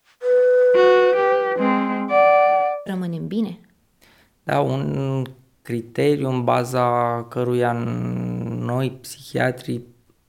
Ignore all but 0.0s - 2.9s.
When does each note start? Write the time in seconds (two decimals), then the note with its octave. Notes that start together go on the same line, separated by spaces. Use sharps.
0.22 B4
0.75 F#4
1.16 G4
1.57 G#3 C4
2.10 D5 F#5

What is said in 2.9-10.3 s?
rămânem bine? Da, un criteriu în baza căruia noi, psihiatrii,